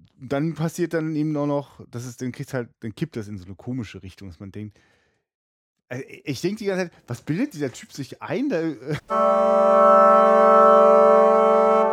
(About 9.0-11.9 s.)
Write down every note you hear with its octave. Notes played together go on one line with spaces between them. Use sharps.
G3 A3 A4